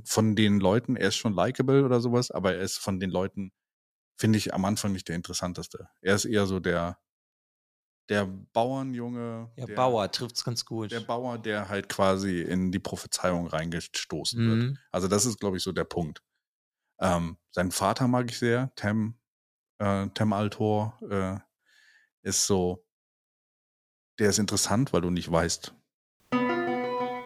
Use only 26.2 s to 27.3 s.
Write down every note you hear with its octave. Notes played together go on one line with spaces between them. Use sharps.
B3
F4
B3
B4
B3